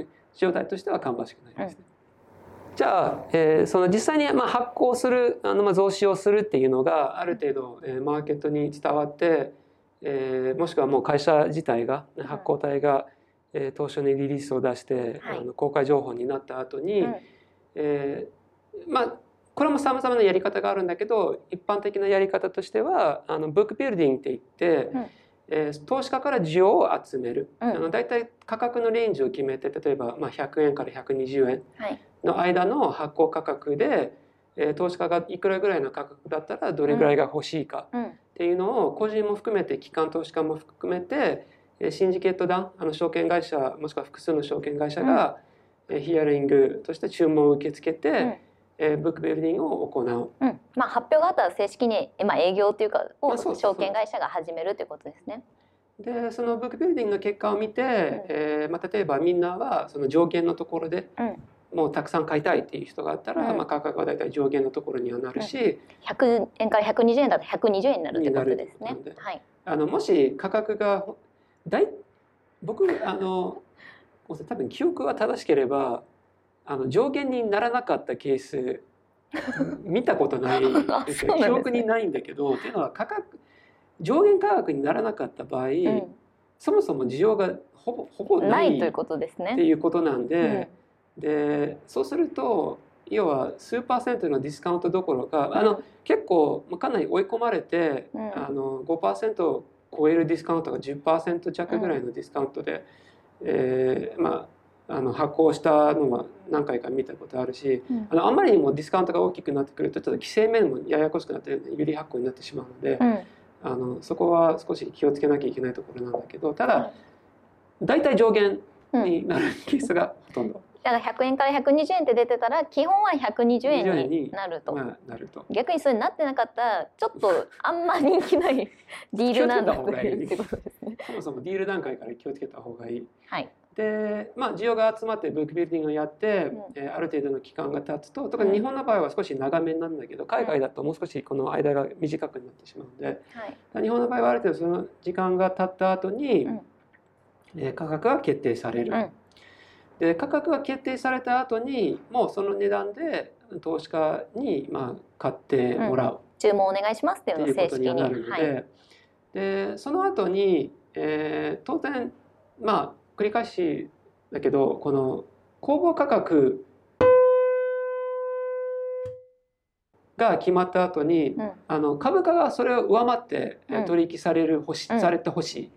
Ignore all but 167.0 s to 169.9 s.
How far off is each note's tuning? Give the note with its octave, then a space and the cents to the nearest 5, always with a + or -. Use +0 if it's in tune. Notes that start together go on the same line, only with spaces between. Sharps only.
B4 +40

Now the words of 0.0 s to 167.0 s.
状態としては芳しくないですね。じゃあ、えー、その実際にまあ発行するあのまあ増資をするっていうのがある程度、えー、マーケットに伝わってえー、もしくはもう会社自体が発行体が、えー、当初にリリースを出して、はい、あの公開情報になった後に、うん、えー、まあこれもさまざまなやり方があるんだけど一般的なやり方としてはあのブックビルディングって言って、うん、えー、投資家から需要を集める、うん、あの大体価格のレンジを決めて例えば、まあ、100円から120円 の間の発行価格で、えー、投資家がいくらぐらいの価格だったらどれぐらいが欲しいか。うんっていうのを個人も含めて機関投資家も含めてシンジケット団あの証券会社もしくは複数の証券会社が、うん、ヒアリングとして注文を受け付けて、うん。えー、ブックビルディングを行う、うん、まあ、発表があったら正式に、まあ、営業というかを証券会社が始めるということですね。でそのブックビルディングの結果を見て、うん、えー、まあ、例えばみんなはその条件のところで、もうたくさん買いたいっていう人があったら、うん、まあ、価格は大体上限のところにはなるし、うん、100円から120円だと120円になるってことですね。はい、あのもし価格が大僕あの多分記憶は正しければあの上限にならなかったケース見たことないですよ、 ね、記憶にないんだけどっていうのは価格上限価格にならなかった場合、うん、そもそも需要がほぼほぼないということですね。っていうことなんで。でそうすると要は数パーセントのディスカウントどころか、うん、あの結構かなり追い込まれて、うん、あの5%を 超えるディスカウントが10%弱ぐらいのディスカウントで、うん、えー、まあ、あの発行したのは何回か見たことあるし、うん、あのあんまりにもディスカウントが大きくなってくるとちょっと規制面もややこしくなって有利発行になってしまうので、あのそこは少し気をつけなきゃいけないところなんだけどただ大体上限になるケースがほとんど。だから100円から120円って出てたら基本は120円になると。なると。逆にそれになってなかったらちょっとあんま人気ないディールなんだというってことですね。そもそもディール段階から気をつけた方がいい。はい。でまあ、需要が集まってブックビルディングをやって、うん、えー、ある程度の期間が経つと特に日本の場合は少し長めなんだけど海外だともう少しこの間が短くなってしまうので、はい、日本の場合はある程度その時間が経った後に、うん、えー、価格が決定される。うんで価格が決定された後にもうその値段で投資家にまあ買ってもらう、うん、注文お願いしますっていうのを正式になるので。はい、でその後に、えー、当然まあ繰り返しだけどこの公募価格